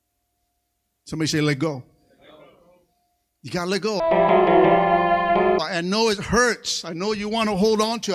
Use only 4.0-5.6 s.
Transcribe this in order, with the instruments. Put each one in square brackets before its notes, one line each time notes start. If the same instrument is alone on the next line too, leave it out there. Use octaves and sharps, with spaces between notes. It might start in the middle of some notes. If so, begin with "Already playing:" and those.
Already playing: [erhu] E4
[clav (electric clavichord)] F3 G3
[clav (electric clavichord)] F#3 G#3 [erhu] F4
[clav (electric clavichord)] E3 F#3
F3 G3
F#3 G#3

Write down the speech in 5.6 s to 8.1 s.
I know it hurts. I know you want to hold on to.